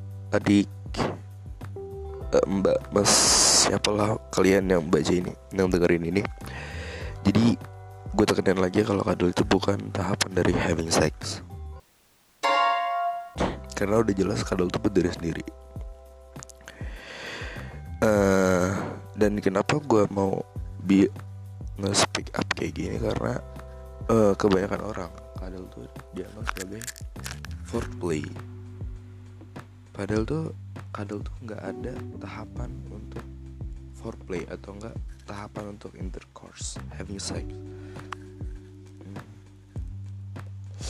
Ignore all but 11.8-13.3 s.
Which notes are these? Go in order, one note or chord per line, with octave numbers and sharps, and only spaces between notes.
C#5 F5 A#5 C6